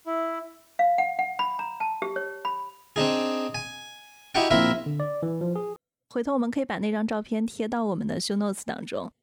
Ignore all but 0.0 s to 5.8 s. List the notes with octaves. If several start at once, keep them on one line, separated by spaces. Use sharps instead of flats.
E4
F5
F#5
F#5
B5
A#5
A5
G4
C#5
B5
C4 D4 D#4 G#4
G#5
D#4 E4 F#4 G4 F#5 G5
A#1 C4 E4 A#4 E5
D3
D5
E3
F3
G#4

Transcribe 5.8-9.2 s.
回头我们可以把那张照片贴到我们的 show notes 当中。